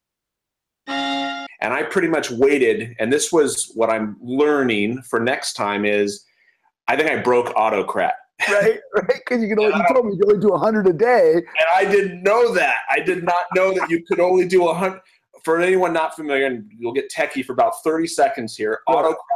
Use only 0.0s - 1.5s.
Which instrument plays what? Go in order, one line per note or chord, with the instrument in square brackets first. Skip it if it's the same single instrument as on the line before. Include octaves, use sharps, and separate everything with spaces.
[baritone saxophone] C#4 [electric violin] F5 A#6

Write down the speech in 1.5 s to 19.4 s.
And I pretty much waited and this was what I'm learning for next time is I think I broke Autocrat right? Right? Because you can only, you told me you can only do 100 a day. And I didn't know that. I did not know that you could only do a 100. For anyone not familiar, and you'll get techie for about 30 seconds here, AutoCrat